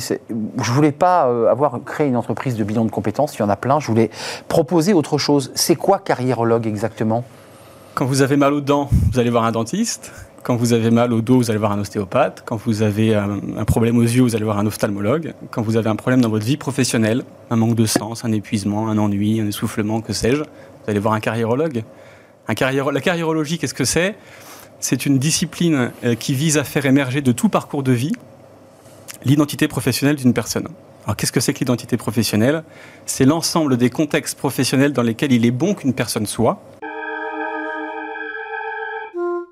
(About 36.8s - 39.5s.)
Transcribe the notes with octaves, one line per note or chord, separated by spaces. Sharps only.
D#4 A4 G5 G#5
F4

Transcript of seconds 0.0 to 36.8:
ces- Je voulais pas euh, avoir créé une entreprise de bilan de compétences, il y en a plein. Je voulais proposer autre chose. C'est quoi carriérologue exactement? Quand vous avez mal aux dents, vous allez voir un dentiste. Quand vous avez mal au dos, vous allez voir un ostéopathe. Quand vous avez un, un problème aux yeux, vous allez voir un ophtalmologue. Quand vous avez un problème dans votre vie professionnelle, un manque de sens, un épuisement, un ennui, un essoufflement, que sais-je, vous allez voir un carriérologue. Un carriéro- la carriérologie, qu'est-ce que c'est? C'est une discipline euh, qui vise à faire émerger de tout parcours de vie l'identité professionnelle d'une personne. Alors qu'est-ce que c'est que l'identité professionnelle? C'est l'ensemble des contextes professionnels dans lesquels il est bon qu'une personne soit,